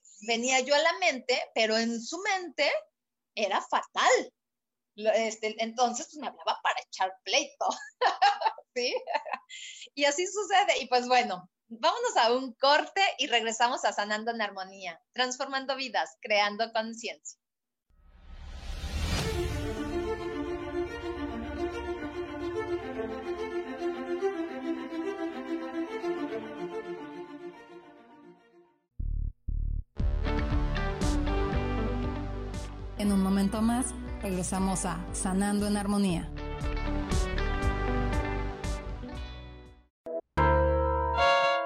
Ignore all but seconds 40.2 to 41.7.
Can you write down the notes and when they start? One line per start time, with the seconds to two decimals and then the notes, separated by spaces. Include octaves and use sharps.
40.37 D2 E4 A#4 C5
41.16 C#5 F5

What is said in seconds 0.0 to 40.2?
venía yo a la mente, pero en su mente era fatal. Este, entonces pues, me hablaba para echar pleito, ¿sí? Y así sucede. Y pues bueno, vámonos a un corte y regresamos a Sanando en Armonía, transformando vidas, creando conciencia. Momento más, regresamos a Sanando en Armonía.